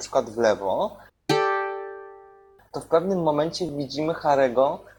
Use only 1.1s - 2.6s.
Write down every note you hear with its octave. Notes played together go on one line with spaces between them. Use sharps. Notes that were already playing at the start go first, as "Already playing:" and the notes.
G4 A4 D5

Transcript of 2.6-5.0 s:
to w pewnym momencie widzimy Harego,